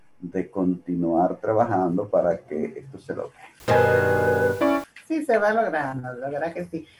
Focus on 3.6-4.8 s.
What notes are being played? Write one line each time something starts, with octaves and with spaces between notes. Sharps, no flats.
G2 B2 D#3 B4 C5 G#5
C#4 E4 D5 C#6